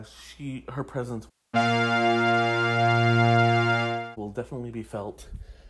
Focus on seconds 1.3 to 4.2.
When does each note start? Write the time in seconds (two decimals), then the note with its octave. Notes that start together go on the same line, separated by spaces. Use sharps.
1.53 A#2 F5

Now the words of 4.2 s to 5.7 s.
will definitely be felt,